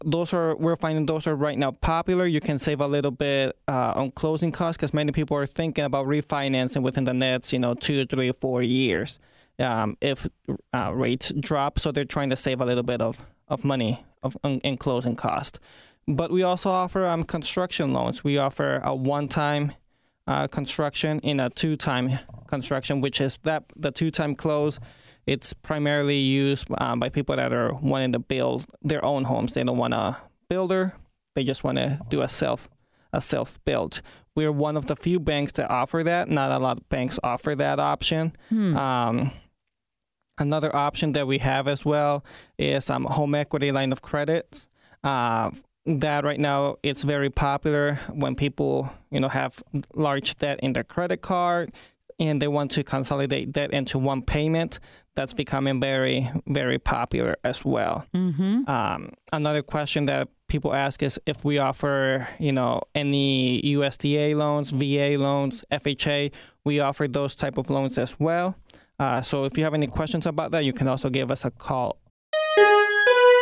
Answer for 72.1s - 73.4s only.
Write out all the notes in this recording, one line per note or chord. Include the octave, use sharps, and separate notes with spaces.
D#5
G#4
G#6
B4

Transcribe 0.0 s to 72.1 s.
those are we're finding those are right now popular. You can save a little bit uh, on closing costs because many people are thinking about refinancing within the next you know two, three, four years um, if uh, rates drop. So they're trying to save a little bit of of money of in closing cost. But we also offer um, construction loans. We offer a one-time uh, construction in a two-time construction, which is that the two-time close it's primarily used um, by people that are wanting to build their own homes. They don't want a builder. They just want to do a self a self build. We're one of the few banks that offer that. Not a lot of banks offer that option. Hmm. Um, another option that we have as well is um, home equity line of credits. Uh, that right now it's very popular when people you know have large debt in their credit card and they want to consolidate that into one payment. That's becoming very, very popular as well. Mm-hmm. Um, another question that people ask is if we offer, you know, any USDA loans, VA loans, FHA. We offer those type of loans as well. Uh, so if you have any questions about that, you can also give us a call